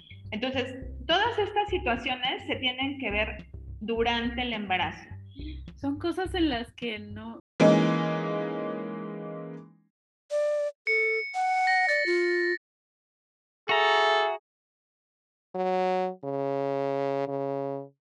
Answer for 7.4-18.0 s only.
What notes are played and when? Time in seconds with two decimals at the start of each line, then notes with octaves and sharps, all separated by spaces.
7.60 E3 G#3 A#3 C#4 D#4
10.31 D5
10.87 A4 C#7
11.35 F#5
11.67 A#6
11.89 D5 A6
12.06 F4
13.69 F#4 G#4 A4 E5 A#5
15.55 F#3
16.24 C#3
17.28 C#3